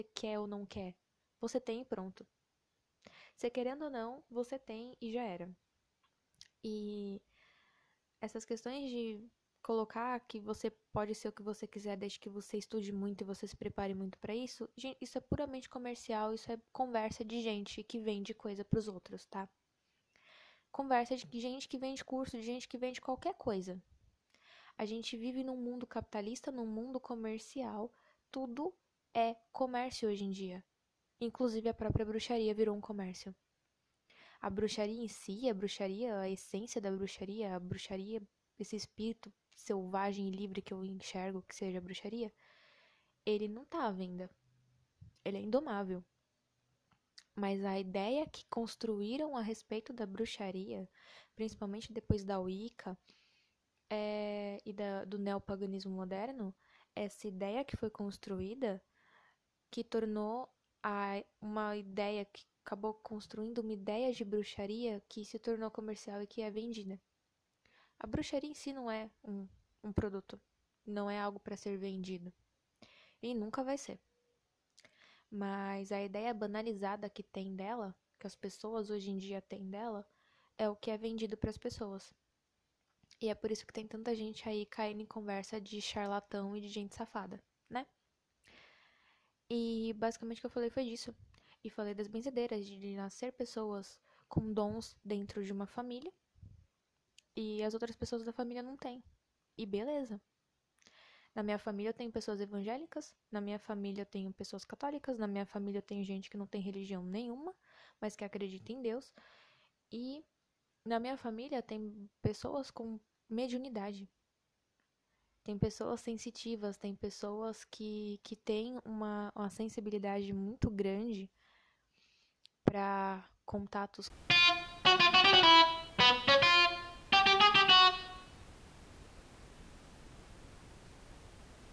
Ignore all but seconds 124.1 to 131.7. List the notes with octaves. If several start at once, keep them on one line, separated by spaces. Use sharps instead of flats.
F4
F#4
F4
F#4
G4
F#4
E4
B3
C#4
F4
G4
G4
G#4
G4
F#4